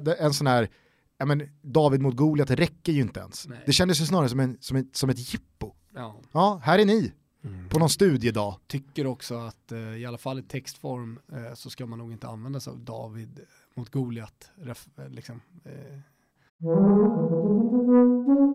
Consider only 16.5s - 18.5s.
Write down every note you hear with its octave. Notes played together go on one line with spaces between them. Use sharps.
E3
G3
G#3
A#3
E3
E3
G#3
A#3
B3
B3
C#4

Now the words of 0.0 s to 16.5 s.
en sån här, ja men David mot Goliat räcker ju inte ens. Nej. Det kändes ju snarare som, en, som, ett, som ett jippo. Ja. Ja, här är ni, på någon studiedag. Tycker också att eh, i alla fall i textform eh, så ska man nog inte använda sig av David mot Goliat, eh, liksom, eh,